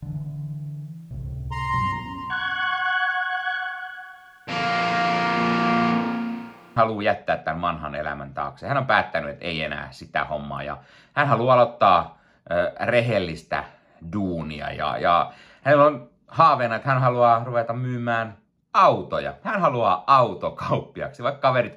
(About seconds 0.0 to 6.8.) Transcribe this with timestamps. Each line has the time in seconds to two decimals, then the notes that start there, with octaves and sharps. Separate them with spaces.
0.02 D3 E3
1.11 C#2 A2 C3
1.51 A#5 C6
1.73 G2 B2 F#3
1.85 B3 C#4
2.30 F#5 C#6 F#6 G#6
4.49 F2 A#3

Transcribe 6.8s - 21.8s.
haluaa jättää tämän manhan elämän taakse. Hän on päättänyt, että ei enää sitä hommaa ja hän haluaa aloittaa rehellistä duunia ja, ja hänellä on haaveena, että hän haluaa ruveta myymään autoja. Hän haluaa autokauppiaksi, vaikka kaverit